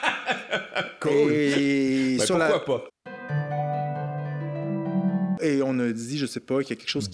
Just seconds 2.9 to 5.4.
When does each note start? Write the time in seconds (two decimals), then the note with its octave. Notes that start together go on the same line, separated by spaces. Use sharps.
3.06 B3 C5
3.28 D3 D5
3.50 B3 F#5
3.73 B3 E5
3.95 D3 C5
4.18 B3
4.25 D5
4.40 E4
4.55 E5
4.62 G3
4.85 F#3 G5
5.08 A3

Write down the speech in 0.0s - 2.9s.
cool. Et, ben, pourquoi pas?